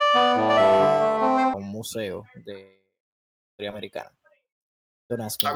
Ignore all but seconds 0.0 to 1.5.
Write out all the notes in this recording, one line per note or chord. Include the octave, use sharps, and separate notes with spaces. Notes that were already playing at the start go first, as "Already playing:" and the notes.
Already playing: D5
B3
A2
D5
G2 E5
D3
A3
C4
C5